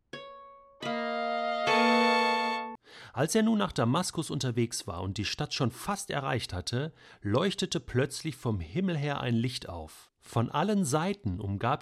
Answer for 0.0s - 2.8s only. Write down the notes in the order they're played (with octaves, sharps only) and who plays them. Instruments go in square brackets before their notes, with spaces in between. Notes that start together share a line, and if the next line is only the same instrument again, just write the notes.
[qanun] C#5
[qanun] A#3 B5 [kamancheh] D#5 F5
[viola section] A#3 [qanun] A4 B4 G#5 [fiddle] A5 C#6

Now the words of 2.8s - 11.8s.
Als er nun nach Damaskus unterwegs war und die Stadt schon fast erreicht hatte, leuchtete plötzlich vom Himmel her ein Licht auf. Von allen Seiten umgab